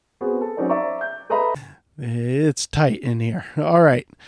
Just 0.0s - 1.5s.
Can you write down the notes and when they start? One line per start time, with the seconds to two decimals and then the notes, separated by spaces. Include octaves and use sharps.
0.21 B3 C4 F#4 G#4
0.41 A4
0.57 F#3 C4 C#4 D#4 C5 D5
0.69 C5 D5 E5 A#5 C#6 D6
1.01 G6
1.30 A4 B4 D#5 E5 A#5 B5